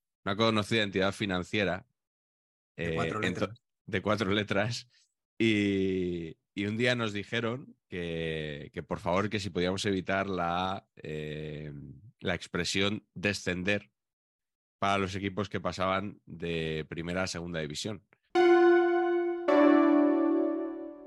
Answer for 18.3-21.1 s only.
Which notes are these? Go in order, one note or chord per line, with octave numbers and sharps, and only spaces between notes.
F4 F#5
D4 E4 F#4 C#5 D5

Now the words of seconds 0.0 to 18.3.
una conocida entidad financiera De eh, cuatro letras. de cuatro letras. Y, y un día nos dijeron que, que por favor que si podíamos evitar la, eh, la expresión descender para los equipos que pasaban de primera a segunda división.